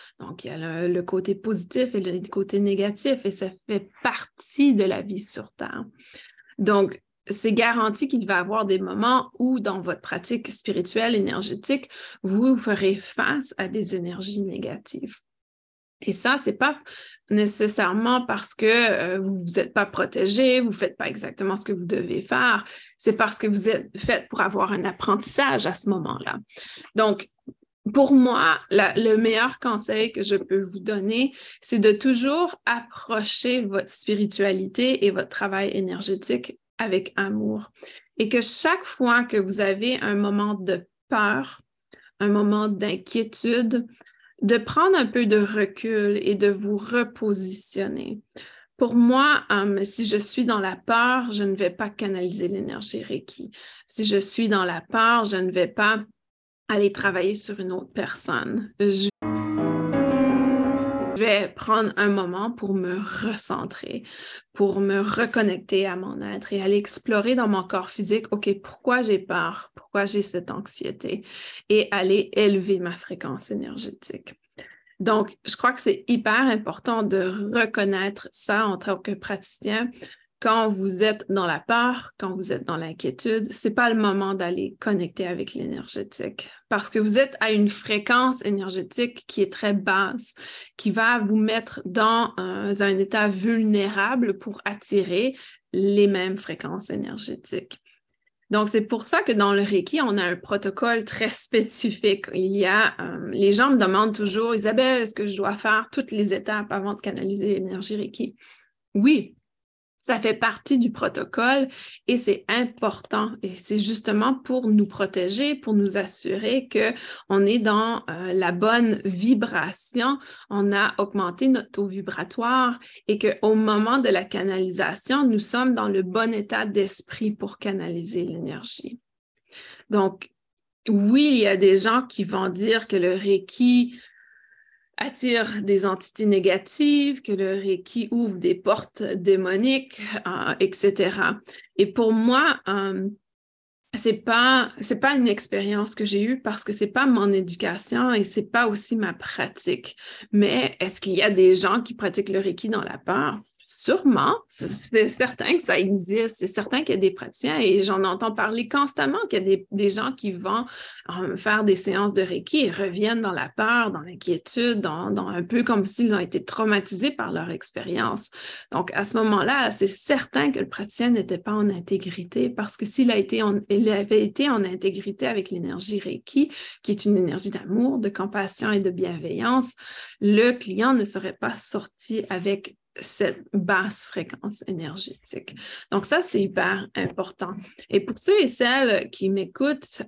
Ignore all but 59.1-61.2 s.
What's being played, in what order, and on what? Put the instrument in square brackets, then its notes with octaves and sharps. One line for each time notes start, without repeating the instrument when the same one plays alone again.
[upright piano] A2 [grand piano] D#4
[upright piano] E3 G3 B3 E4
[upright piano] C2 [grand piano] C#4
[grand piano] C4
[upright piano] A#2 F#3 B3 D#4 [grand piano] C#4
[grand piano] C#4
[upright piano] B1 [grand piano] C#4
[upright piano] F#3 A#3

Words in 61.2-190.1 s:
vais prendre un moment pour me recentrer, pour me reconnecter à mon être et aller explorer dans mon corps physique, OK, pourquoi j'ai peur, pourquoi j'ai cette anxiété? Et aller élever ma fréquence énergétique. Donc, je crois que c'est hyper important de reconnaître ça en tant que praticien quand vous êtes dans la peur, quand vous êtes dans l'inquiétude, c'est pas le moment d'aller connecter avec l'énergétique parce que vous êtes à une fréquence énergétique qui est très basse, qui va vous mettre dans un, un état vulnérable pour attirer les mêmes fréquences énergétiques. Donc, c'est pour ça que dans le Reiki, on a un protocole très spécifique. Il y a, euh, les gens me demandent toujours, Isabelle, est-ce que je dois faire toutes les étapes avant de canaliser l'énergie Reiki? Oui, ça fait partie du protocole et c'est important. Et c'est justement pour nous protéger, pour nous assurer qu'on est dans euh, la bonne vibration, on a augmenté notre taux vibratoire et qu'au moment de la canalisation, nous sommes dans le bon état d'esprit pour canaliser l'énergie. Donc, oui, il y a des gens qui vont dire que le Reiki attire des entités négatives, que le Reiki ouvre des portes démoniques, euh, etc. Et pour moi, euh, c'est pas une expérience que j'ai eue parce que c'est pas mon éducation et c'est pas aussi ma pratique. Mais est-ce qu'il y a des gens qui pratiquent le Reiki dans la peur? Sûrement, c'est certain que ça existe, c'est certain qu'il y a des praticiens et j'en entends parler constamment qu'il y a des, gens qui vont euh, faire des séances de Reiki et reviennent dans la peur, dans l'inquiétude, dans, un peu comme s'ils ont été traumatisés par leur expérience. Donc, à ce moment-là, c'est certain que le praticien n'était pas en intégrité parce que s'il a été il avait été en intégrité avec l'énergie Reiki, qui est une énergie d'amour, de compassion et de bienveillance, le client ne serait pas sorti avec cette basse fréquence énergétique. Donc ça, c'est hyper important. Et pour ceux et celles qui m'écoutent